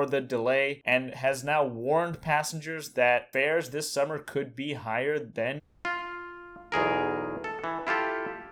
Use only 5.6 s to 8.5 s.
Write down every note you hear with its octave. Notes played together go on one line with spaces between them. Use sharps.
F4
B1 E2 G#4 A#4
A4
E3
E4 F4 G4 A4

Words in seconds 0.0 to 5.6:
the delay and has now warned passengers that fares this summer could be higher than